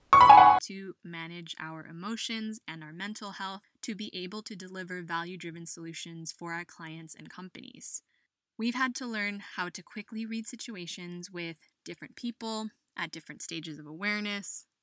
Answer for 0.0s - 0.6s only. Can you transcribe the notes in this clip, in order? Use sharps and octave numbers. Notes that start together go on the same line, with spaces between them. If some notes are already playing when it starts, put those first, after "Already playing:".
C#6
B5
G#5
F#5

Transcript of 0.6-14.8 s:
to manage our emotions and our mental health to be able to deliver value driven solutions for our clients and companies. We've had to learn how to quickly read situations with different people at different stages of awareness,